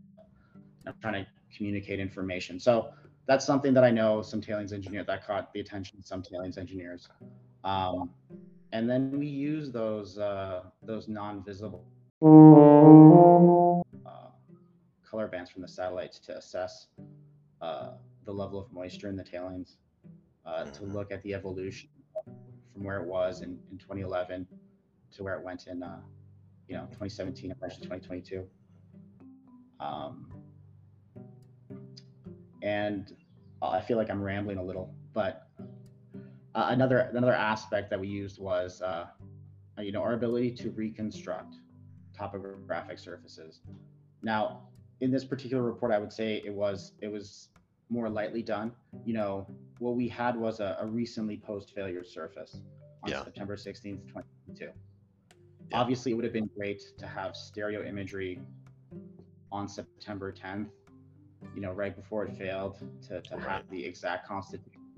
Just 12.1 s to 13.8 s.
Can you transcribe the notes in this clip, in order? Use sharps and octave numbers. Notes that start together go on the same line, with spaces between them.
D#3
D3
D#3
F3
F3